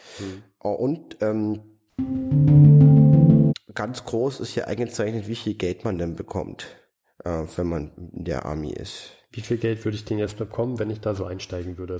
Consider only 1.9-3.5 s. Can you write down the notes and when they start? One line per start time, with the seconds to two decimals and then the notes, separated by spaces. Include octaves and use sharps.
1.99 C4
2.15 C4
2.31 D3
2.48 D3
2.64 A3
2.81 C4
2.97 A3
3.13 E3
3.30 A3